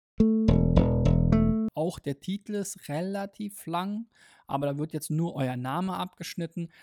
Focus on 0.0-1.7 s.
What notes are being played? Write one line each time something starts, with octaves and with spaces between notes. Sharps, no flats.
A3
E1
E1
E1
A3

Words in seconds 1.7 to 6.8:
Auch der Titel ist relativ lang, aber da wird jetzt nur euer Name abgeschnitten.